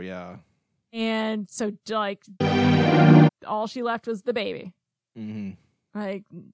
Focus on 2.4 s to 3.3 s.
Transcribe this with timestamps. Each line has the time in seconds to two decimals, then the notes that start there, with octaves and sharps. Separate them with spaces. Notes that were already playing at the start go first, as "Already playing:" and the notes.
Already playing: G2 D#3 G3 B3 G5
2.70 D#3 F#3 A#3 D4 F4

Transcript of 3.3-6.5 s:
all she left was the baby. hmm Like,